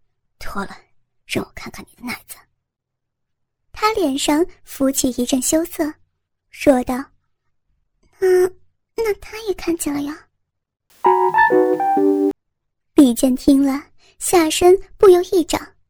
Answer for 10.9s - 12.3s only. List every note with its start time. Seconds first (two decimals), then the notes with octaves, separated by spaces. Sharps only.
11.05 F#4 G#5 A#5 B5
11.34 A5 A#5 A6
11.50 D#4 F#4 B4
11.80 G5
11.97 D4 G4